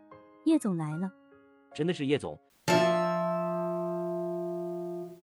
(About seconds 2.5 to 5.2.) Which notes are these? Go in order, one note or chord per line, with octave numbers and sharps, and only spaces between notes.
F3 E5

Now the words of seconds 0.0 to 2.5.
叶总来了，真的是叶总！